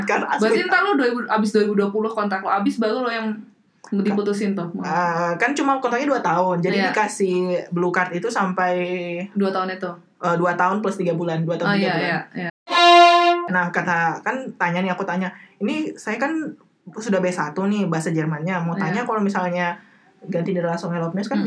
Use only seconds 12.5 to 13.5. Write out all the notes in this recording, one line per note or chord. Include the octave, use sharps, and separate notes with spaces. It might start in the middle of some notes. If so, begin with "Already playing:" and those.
F4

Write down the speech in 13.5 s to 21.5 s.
nah kata kan tanya nih aku tanya ini saya kan sudah B1 nih bahasa Jermannya mau Iya. tanya kalau misalnya ganti dari langsung Helopnes kan Mm-mm.